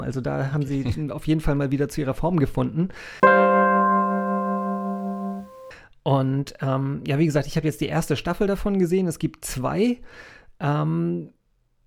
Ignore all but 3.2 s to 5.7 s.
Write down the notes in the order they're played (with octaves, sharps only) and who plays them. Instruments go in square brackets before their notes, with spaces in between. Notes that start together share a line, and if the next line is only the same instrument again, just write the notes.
[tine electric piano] G3 F5 [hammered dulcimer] C5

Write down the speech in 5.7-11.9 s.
Und ähm, ja, wie gesagt, ich habe jetzt die erste Staffel davon gesehen. Es gibt zwei. Ähm,